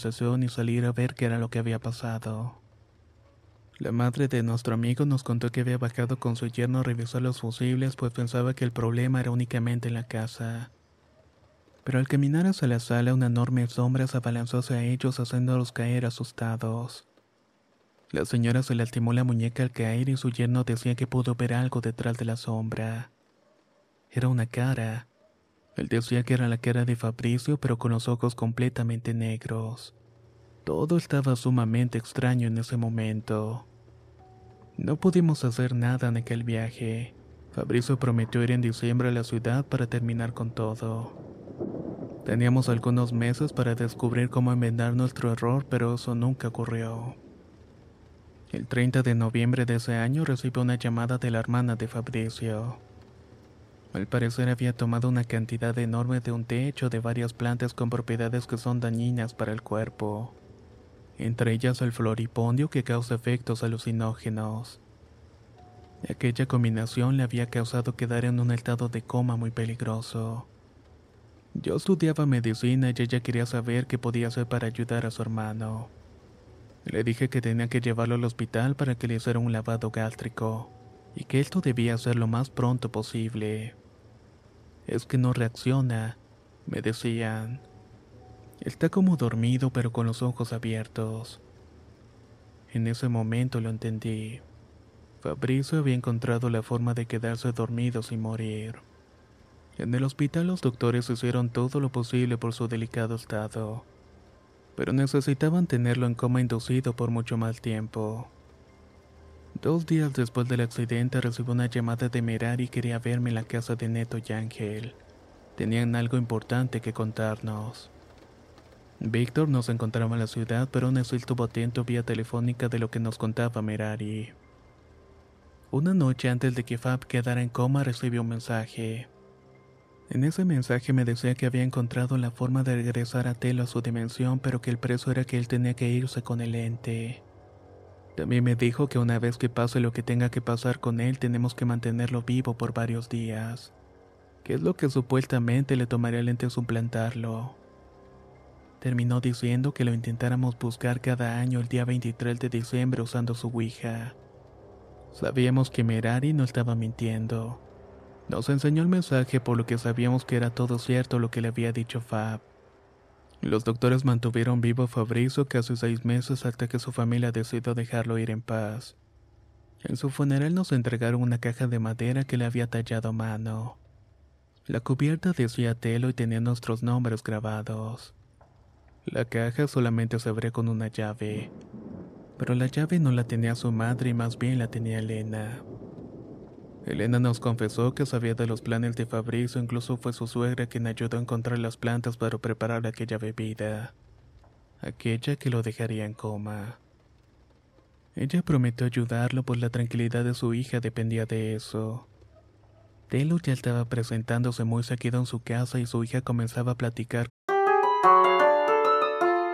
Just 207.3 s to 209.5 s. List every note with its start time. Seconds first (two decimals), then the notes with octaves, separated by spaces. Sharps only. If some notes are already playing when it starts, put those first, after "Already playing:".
207.48 G4
207.67 G#4
207.83 B5
208.03 F#3
208.24 F5
208.39 D4
208.68 A4
208.85 E6
209.01 D#6
209.21 F4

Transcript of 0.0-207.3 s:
sesión y salir a ver qué era lo que había pasado. La madre de nuestro amigo nos contó que había bajado con su yerno a revisar los fusibles, pues pensaba que el problema era únicamente en la casa. Pero al caminar hacia la sala, una enorme sombra se abalanzó hacia ellos, haciéndolos caer asustados. La señora se lastimó la muñeca al caer y su yerno decía que pudo ver algo detrás de la sombra. Era una cara, él decía que era la cara de Fabricio, pero con los ojos completamente negros. Todo estaba sumamente extraño en ese momento. No pudimos hacer nada en aquel viaje. Fabricio prometió ir en diciembre a la ciudad para terminar con todo. Teníamos algunos meses para descubrir cómo enmendar nuestro error, pero eso nunca ocurrió. El 30 de noviembre de ese año recibió una llamada de la hermana de Fabricio. Al parecer había tomado una cantidad enorme de un té hecho de varias plantas con propiedades que son dañinas para el cuerpo, entre ellas el floripondio que causa efectos alucinógenos. Aquella combinación le había causado quedar en un estado de coma muy peligroso. Yo estudiaba medicina y ella quería saber qué podía hacer para ayudar a su hermano. Le dije que tenía que llevarlo al hospital para que le hiciera un lavado gástrico y que esto debía hacer lo más pronto posible. Es que no reacciona, me decían. Está como dormido pero con los ojos abiertos. En ese momento lo entendí. Fabricio había encontrado la forma de quedarse dormido sin morir. En el hospital los doctores hicieron todo lo posible por su delicado estado, pero necesitaban tenerlo en coma inducido por mucho más tiempo. Dos días después del accidente recibió una llamada de Merari y quería verme en la casa de Neto y Ángel. Tenían algo importante que contarnos. Víctor no se encontraba en la ciudad, pero aún así estuvo atento vía telefónica de lo que nos contaba Merari. Una noche antes de que Fab quedara en coma recibió un mensaje. En ese mensaje me decía que había encontrado la forma de regresar a Telo a su dimensión, pero que el preso era que él tenía que irse con el ente. También me dijo que una vez que pase lo que tenga que pasar con él, tenemos que mantenerlo vivo por varios días. Que es lo que supuestamente le tomaría lente suplantarlo. Terminó diciendo que lo intentáramos buscar cada año el día 23 de diciembre usando su Ouija. Sabíamos que Merari no estaba mintiendo. Nos enseñó el mensaje por lo que sabíamos que era todo cierto lo que le había dicho Fab. Los doctores mantuvieron vivo a Fabrizio casi seis meses hasta que su familia decidió dejarlo ir en paz. En su funeral nos entregaron una caja de madera que le había tallado a mano. La cubierta decía Telo y tenía nuestros nombres grabados. La caja solamente se abría con una llave, pero la llave no la tenía su madre y más bien la tenía Elena. Elena nos confesó que sabía de los planes de Fabrizio, incluso fue su suegra quien ayudó a encontrar las plantas para preparar aquella bebida, aquella que lo dejaría en coma. Ella prometió ayudarlo, pues la tranquilidad de su hija dependía de eso. Telo ya estaba presentándose muy seguido en su casa y su hija comenzaba a platicar